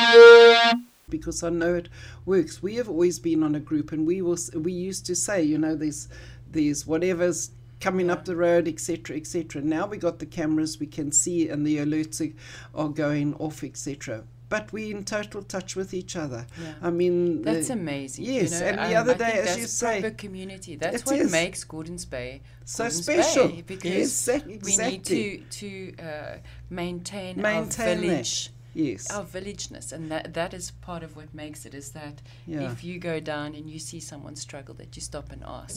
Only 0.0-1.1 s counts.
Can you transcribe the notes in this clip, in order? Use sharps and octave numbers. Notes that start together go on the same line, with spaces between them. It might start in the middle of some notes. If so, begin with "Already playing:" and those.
Already playing: A#3
A#4